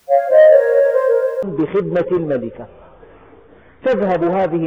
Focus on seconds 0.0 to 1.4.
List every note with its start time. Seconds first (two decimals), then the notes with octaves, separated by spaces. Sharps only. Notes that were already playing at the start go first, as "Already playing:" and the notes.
0.08 C#5 F5
0.29 C5 D#5
0.50 A#4 C#5
0.82 A#4
0.92 C5
1.07 A#4
1.21 C5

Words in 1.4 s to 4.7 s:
بخدمة الملكة. تذهب هذه